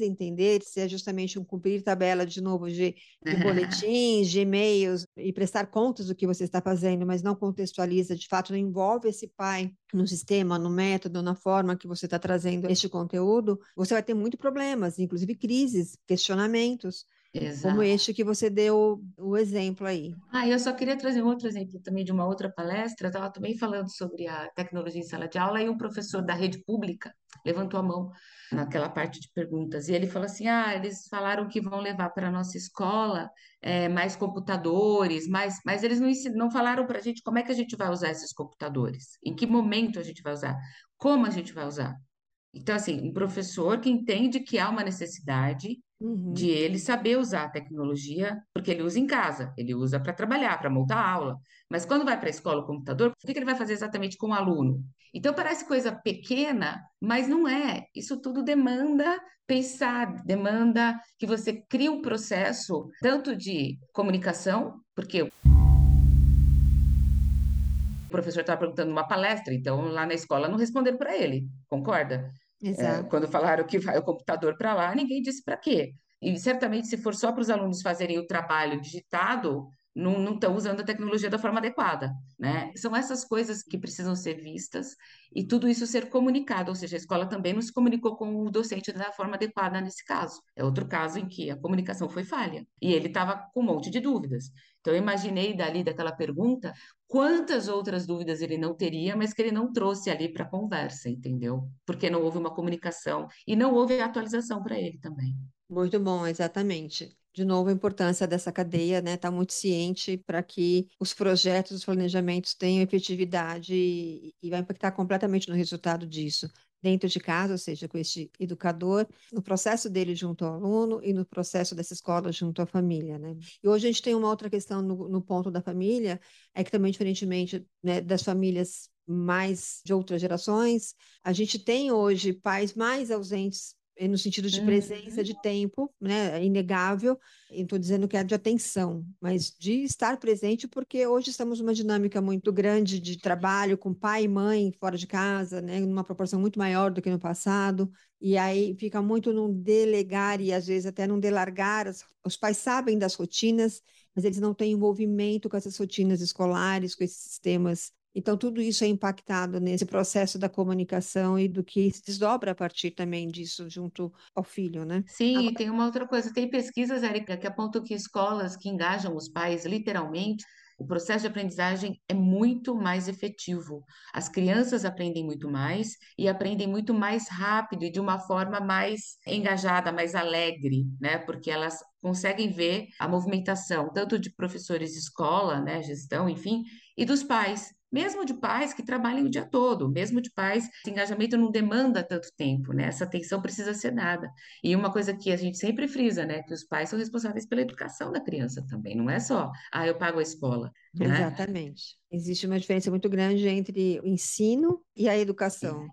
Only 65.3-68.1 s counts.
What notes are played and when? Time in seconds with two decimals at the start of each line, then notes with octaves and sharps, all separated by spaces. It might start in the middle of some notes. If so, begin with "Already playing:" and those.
65.45 G1 C#2